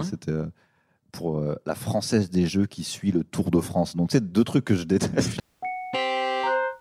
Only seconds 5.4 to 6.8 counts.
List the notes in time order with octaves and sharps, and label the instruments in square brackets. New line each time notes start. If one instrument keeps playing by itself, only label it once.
[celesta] F#5 C#7
[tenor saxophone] C4 [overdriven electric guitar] G4 [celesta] B6 F7
[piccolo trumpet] C5 [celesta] A#5 F#6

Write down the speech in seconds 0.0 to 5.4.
c'était pour euh, la française des jeux qui suit le Tour de France. Donc, c'est deux trucs que je déteste.